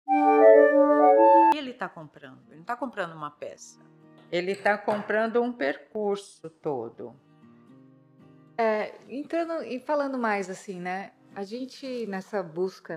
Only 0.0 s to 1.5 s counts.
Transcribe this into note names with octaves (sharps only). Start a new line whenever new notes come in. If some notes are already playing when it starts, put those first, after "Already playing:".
D4 G5
A4 G5
C#5 E5
D4 D5
D4 C#5
A4 D5
C#5 F#5
E4 A5
E4